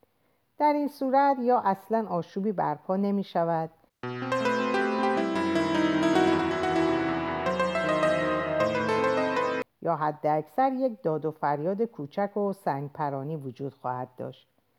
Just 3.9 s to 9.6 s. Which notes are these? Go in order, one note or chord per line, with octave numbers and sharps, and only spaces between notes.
B2
C4
C5
A3 B4
C4
A3 G4
C4 G4
G3 E4
F#2 E4
D#3 E4
G3 D#4
D#3
E4
F#2 F#4
E2 E4
F#4
E2 E4
F#4
E3
E4
C3
E2
E2
F#3 C5
C5
F#3
E5
D#3 D#5
E2 D#5
D#3
D#3
A2 C5
A2 B4
A4
C4
C5
C4 D#5
C4 B4